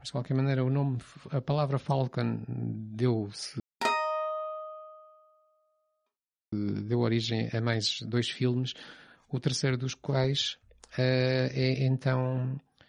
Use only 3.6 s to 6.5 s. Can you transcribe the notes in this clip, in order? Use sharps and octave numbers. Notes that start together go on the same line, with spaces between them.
D#5 A#5